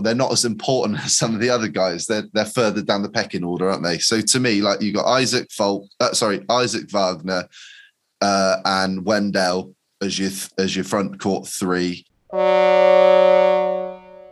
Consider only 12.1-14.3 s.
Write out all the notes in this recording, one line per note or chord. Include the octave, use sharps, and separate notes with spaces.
F#3 C#5 D5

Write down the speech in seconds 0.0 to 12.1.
They're not as important as some of the other guys. They're they're further down the pecking order, aren't they? So to me, like you got Isaac Folk, uh, sorry, Isaac Wagner uh, and Wendell as your as your front court three.